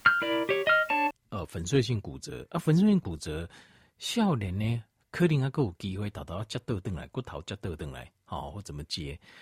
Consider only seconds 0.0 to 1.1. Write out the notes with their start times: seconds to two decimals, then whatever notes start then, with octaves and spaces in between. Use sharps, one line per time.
0.06 F6 G6
0.22 E4 A#4 D5
0.49 G4 C#5
0.67 D#5 F6
0.90 D4 C#5 A5